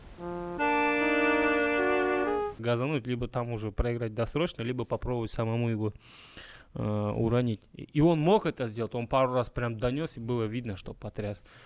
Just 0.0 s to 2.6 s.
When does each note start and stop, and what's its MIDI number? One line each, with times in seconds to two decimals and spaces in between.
0.19 0.55 53
0.59 2.35 58
0.59 2.35 62
0.59 0.89 81
1.01 1.61 63
1.78 2.26 66
2.26 2.49 68